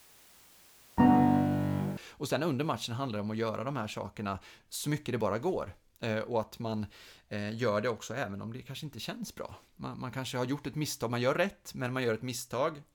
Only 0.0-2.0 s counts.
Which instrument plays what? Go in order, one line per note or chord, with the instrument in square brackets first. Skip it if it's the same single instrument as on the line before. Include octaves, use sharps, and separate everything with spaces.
[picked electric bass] G2 D3 [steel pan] B3 A#5